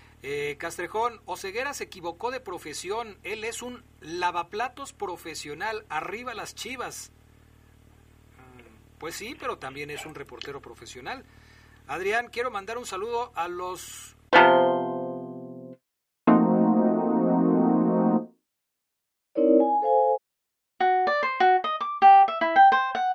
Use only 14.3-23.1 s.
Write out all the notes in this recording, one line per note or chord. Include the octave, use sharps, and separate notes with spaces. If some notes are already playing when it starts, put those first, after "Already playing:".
C3 F3 B3 C5
F3 A3 A#3 C4 D#4 F#4
C4 D#4 E4 A#4 C#5 D5
G#5
A4 C5 F5 G#5
F#4
D5
C5
F#4
D#5
D6
G4
E5
E4
G5
C5
F#5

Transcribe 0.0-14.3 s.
Eh, Castrejón, Oceguera se equivocó de profesión. Él es un lavaplatos profesional. Arriba las chivas. Mm, pues sí, pero también es un reportero profesional. Adrián, quiero mandar un saludo a los